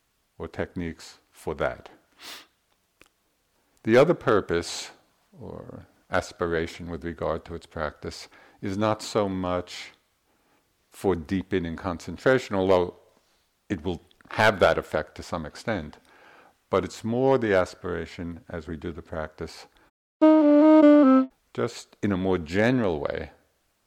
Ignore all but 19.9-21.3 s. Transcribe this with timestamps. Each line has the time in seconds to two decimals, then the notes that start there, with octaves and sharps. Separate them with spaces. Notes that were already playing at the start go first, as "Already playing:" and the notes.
20.22 D#4
20.42 D4
20.62 D#4
20.82 D4
21.04 C4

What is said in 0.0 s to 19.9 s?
or techniques for that. The other purpose or aspiration with regard to its practice is not so much for deepening concentration, although it will have that effect to some extent, but it's more the aspiration as we do the practice,